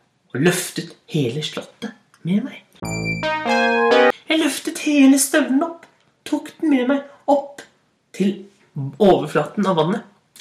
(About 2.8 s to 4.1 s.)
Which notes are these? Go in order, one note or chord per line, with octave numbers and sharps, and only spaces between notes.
A1 D7
D#4
A#3 C5 G#5
B3 C#4 G4 B4 D#5